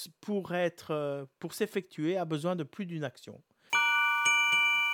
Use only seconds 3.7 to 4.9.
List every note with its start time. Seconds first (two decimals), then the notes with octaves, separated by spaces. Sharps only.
3.73 A#5 D6 F#6 D7 F#7
4.25 D7 F#7
4.52 D7 F#7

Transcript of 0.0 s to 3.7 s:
pour euh, pour s'effectuer a besoin de plus d'une action.